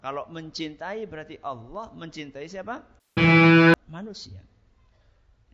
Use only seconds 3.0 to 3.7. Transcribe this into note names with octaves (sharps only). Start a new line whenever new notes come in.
E3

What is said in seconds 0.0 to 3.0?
Kalau mencintai berarti Allah mencintai siapa?